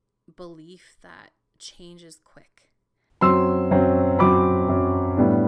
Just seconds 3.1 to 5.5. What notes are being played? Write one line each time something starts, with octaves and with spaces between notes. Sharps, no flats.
F#2 F#3 C4 C6 E6
F#2 F#3 C4
F#2 F#3 C4 B5 D6
F#2 F#3 C4
A2 G3 B3 D4